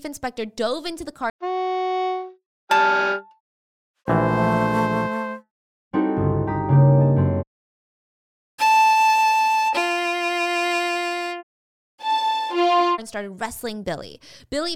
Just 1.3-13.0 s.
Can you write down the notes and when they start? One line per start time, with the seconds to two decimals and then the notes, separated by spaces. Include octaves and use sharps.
1.43 F#4
2.71 G3 G#5 A5 F6
4.08 A#1 E3 A3 C5
5.93 G3 C4 D#4 E4 F#4 A4
6.17 G1 C#2
6.47 G1 G4 A#5 D#6 B6
6.69 C#3 A#3 D4 G4
6.97 D#5 A5
7.16 F#2 C4 A4 C7
8.59 A5
9.74 F4
12.03 A5
12.53 F4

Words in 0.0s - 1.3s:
inspector dove into the car